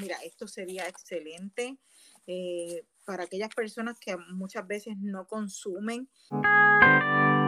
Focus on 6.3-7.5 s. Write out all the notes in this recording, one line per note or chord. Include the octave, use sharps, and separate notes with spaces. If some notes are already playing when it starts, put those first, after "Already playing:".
Already playing: D3 G#3 B3
G#4
D3 G3 B3 C5
D5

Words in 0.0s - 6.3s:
mira, esto sería excelente eh, para aquellas personas que muchas veces no consumen